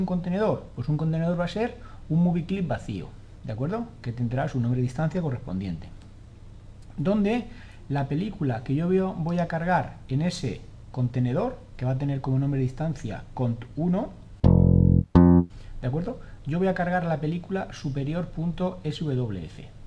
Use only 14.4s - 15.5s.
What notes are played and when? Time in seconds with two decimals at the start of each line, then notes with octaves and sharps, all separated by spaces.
14.44 F1
15.15 F2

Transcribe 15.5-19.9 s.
¿de acuerdo? Yo voy a cargar la película superior.swf,